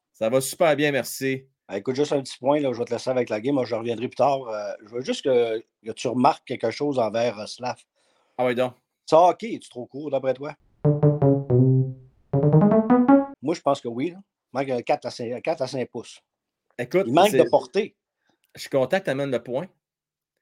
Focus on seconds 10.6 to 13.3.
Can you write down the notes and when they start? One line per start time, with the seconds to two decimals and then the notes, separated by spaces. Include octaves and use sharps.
10.85 D3
11.03 D3
11.22 C#3
11.50 B2
11.59 C3
12.33 C#3
12.43 D3
12.53 D#3
12.61 G#3
12.71 A3
12.90 B3
13.09 C#4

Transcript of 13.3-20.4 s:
Moi, je pense que oui. Il manque 4 à 5, 4 à 5 pouces. Écoute, il manque de portée. Je suis content que tu amènes le point.